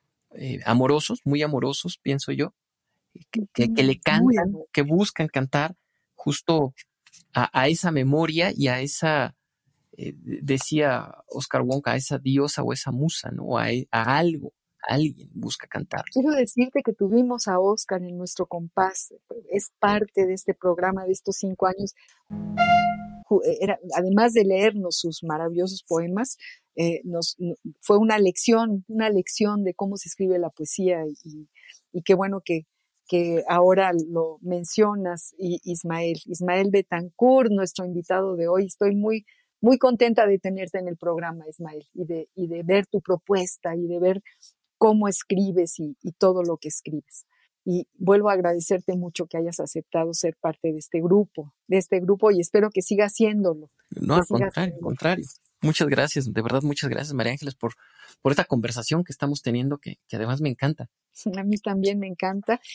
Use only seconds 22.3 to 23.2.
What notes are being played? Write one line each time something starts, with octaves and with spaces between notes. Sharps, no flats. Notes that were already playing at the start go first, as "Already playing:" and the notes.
Already playing: G#2 E3 G#3
F5